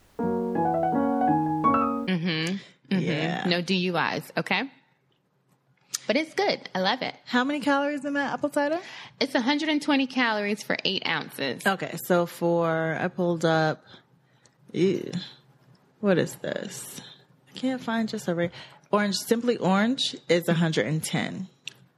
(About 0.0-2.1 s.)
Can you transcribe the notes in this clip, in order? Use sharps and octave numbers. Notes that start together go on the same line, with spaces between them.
F#3 A#3
E3 G#5
F#5
E5
F#5
A#3 C#4
F#5
D#3 G#5
G#5
A#3 C#4 C#6
E6
D#6